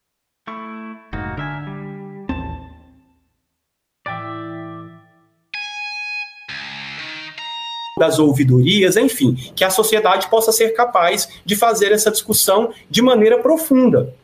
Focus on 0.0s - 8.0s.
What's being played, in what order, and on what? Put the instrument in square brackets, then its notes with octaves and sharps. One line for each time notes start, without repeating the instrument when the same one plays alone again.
[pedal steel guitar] A3 E4 C#6
[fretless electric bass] F1 G#2 [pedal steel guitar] A#3 D#4 F#4
[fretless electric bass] D3 [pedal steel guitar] A#4 E5 G#5
[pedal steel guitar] G3
[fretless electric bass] A1 D#2 C4 [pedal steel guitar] A5
[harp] A2 E3 [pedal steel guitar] D5 E5 [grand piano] G5 A6 D7
[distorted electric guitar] G#5
C#2
D#3
A#5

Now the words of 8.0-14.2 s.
das ouvidorias, enfim, que a sociedade possa ser capaz de fazer essa discussão de maneira profunda.